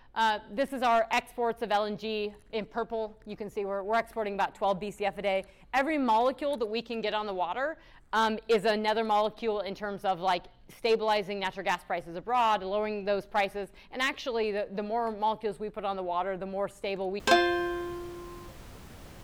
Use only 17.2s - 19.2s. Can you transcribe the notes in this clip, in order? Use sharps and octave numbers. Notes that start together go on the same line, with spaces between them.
F4 C5